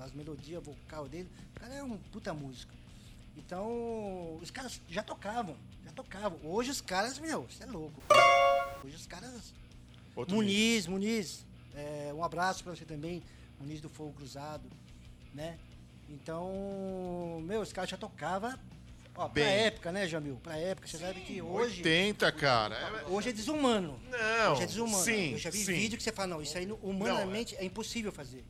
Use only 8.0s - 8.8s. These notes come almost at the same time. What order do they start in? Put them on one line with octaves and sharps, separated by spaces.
D5 C#5 F5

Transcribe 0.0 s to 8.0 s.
As melodias vocal dele, o cara é um puta músico. Então, os caras já tocavam, já tocavam. Hoje os caras, meu, você é louco.